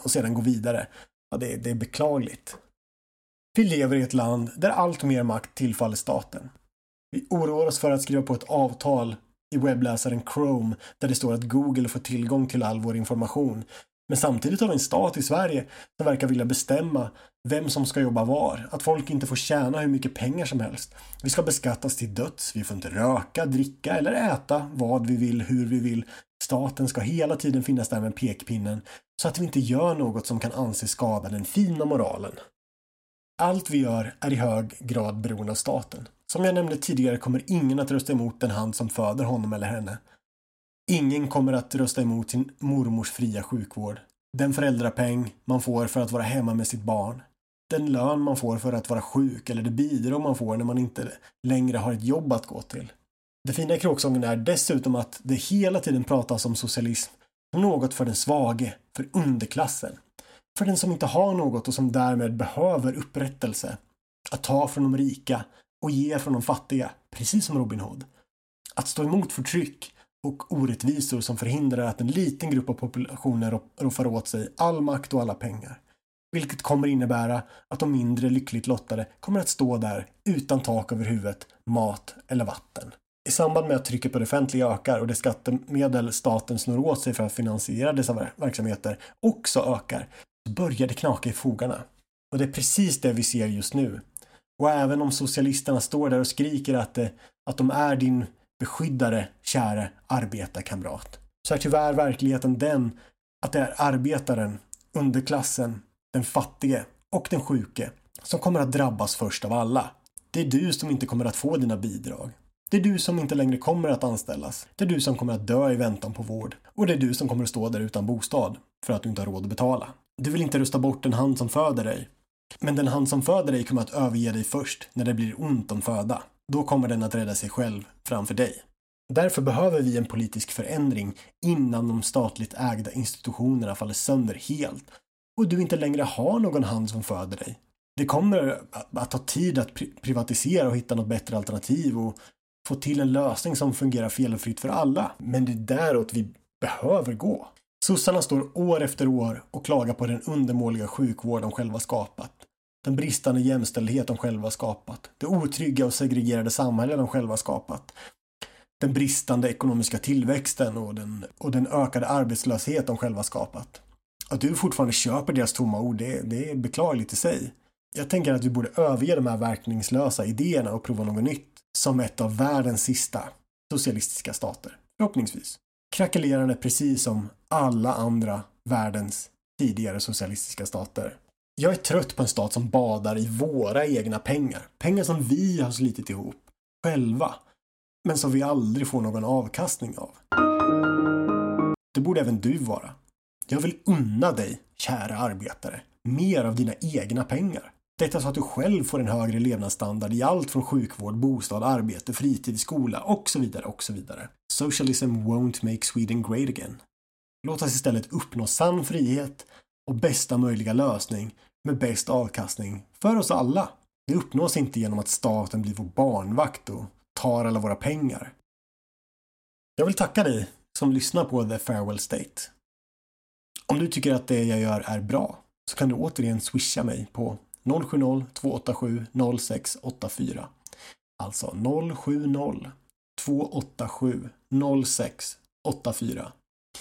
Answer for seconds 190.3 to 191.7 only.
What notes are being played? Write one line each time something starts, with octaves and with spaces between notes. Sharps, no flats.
F6
D#4 D#6
D#6
D#3
F6
D#3
F6
G#3 D#6
D#3 C#6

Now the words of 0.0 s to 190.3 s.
och sedan gå vidare. Ja, det, det är beklagligt. Vi lever i ett land där allt mer makt tillfaller staten. Vi oroar oss för att skriva på ett avtal i webbläsaren Chrome där det står att Google får tillgång till all vår information. Men samtidigt har vi en stat i Sverige som verkar vilja bestämma vem som ska jobba var. Att folk inte får tjäna hur mycket pengar som helst. Vi ska beskattas till döds. Vi får inte röka, dricka eller äta vad vi vill, hur vi vill. Staten ska hela tiden finnas där med pekpinnen så att vi inte gör något som kan anses skada den fina moralen. Allt vi gör är i hög grad beroende av staten. Som jag nämnde tidigare kommer ingen att rösta emot den hand som föder honom eller henne. Ingen kommer att rösta emot sin mormors fria sjukvård. Den föräldrapeng man får för att vara hemma med sitt barn. Den lön man får för att vara sjuk eller det bidrag man får när man inte längre har ett jobb att gå till. Det fina i kråksången är dessutom att det hela tiden pratas om socialism som något för den svage, för underklassen. För den som inte har något och som därmed behöver upprättelse. Att ta från de rika och ger från de fattiga, precis som Robin Hood. Att stå emot förtryck och orättvisor som förhindrar att en liten grupp av populationen roffar åt sig all makt och alla pengar. Vilket kommer innebära att de mindre lyckligt lottade kommer att stå där utan tak över huvudet, mat eller vatten. I samband med att trycket på det offentliga ökar och de skattemedel staten snor åt sig för att finansiera dessa verksamheter också ökar, så börjar det knaka i fogarna. Och det är precis det vi ser just nu. Och även om socialisterna står där och skriker att, eh, att de är din beskyddare, käre arbetarkamrat, så är tyvärr verkligheten den att det är arbetaren, underklassen, den fattige och den sjuke som kommer att drabbas först av alla. Det är du som inte kommer att få dina bidrag. Det är du som inte längre kommer att anställas. Det är du som kommer att dö i väntan på vård. Och det är du som kommer att stå där utan bostad för att du inte har råd att betala. Du vill inte rösta bort den hand som föder dig. Men den hand som föder dig kommer att överge dig först när det blir ont om föda. Då kommer den att rädda sig själv framför dig. Därför behöver vi en politisk förändring innan de statligt ägda institutionerna faller sönder helt och du inte längre har någon hand som föder dig. Det kommer att ta tid att privatisera och hitta något bättre alternativ och få till en lösning som fungerar felfritt för alla. Men det är däråt vi behöver gå. Sossarna står år efter år och klagar på den undermåliga sjukvård de själva skapat. Den bristande jämställdhet de själva skapat. Det otrygga och segregerade samhälle de själva skapat. Den bristande ekonomiska tillväxten och den, och den ökade arbetslöshet de själva skapat. Att du fortfarande köper deras tomma ord, det, det är beklagligt i sig. Jag tänker att vi borde överge de här verkningslösa idéerna och prova något nytt. Som ett av världens sista socialistiska stater. Förhoppningsvis. Krackelerande precis som alla andra världens tidigare socialistiska stater. Jag är trött på en stat som badar i våra egna pengar. Pengar som vi har slitit ihop. Själva. Men som vi aldrig får någon avkastning av.